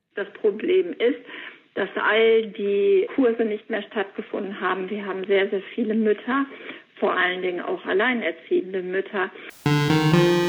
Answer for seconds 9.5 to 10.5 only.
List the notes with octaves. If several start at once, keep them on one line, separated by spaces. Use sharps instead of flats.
D3
D#3
F3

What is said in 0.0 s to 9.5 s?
Das Problem ist, dass all die Kurse nicht mehr stattgefunden haben. Wir haben sehr, sehr viele Mütter, vor allen Dingen auch alleinerziehende Mütter,